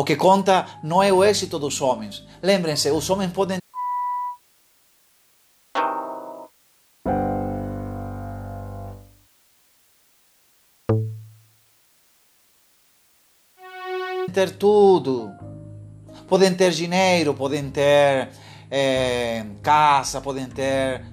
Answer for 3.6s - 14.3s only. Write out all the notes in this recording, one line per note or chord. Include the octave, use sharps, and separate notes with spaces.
B5
C3 D#3 E3 F#3
G1 G2 C5 F#5 G5
A2
F#4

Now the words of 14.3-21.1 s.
ter tudo. Podem ter dinheiro, podem ter é, casa, podem ter